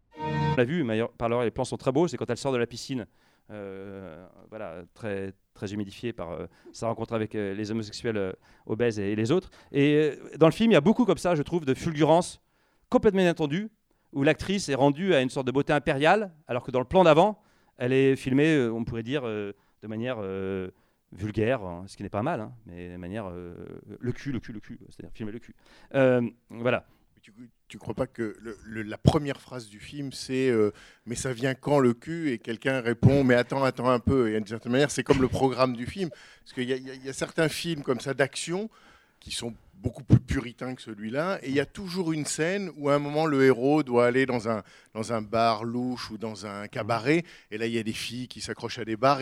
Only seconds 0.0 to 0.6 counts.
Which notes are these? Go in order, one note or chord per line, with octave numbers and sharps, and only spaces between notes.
F2 D3 A3 D#4 A#4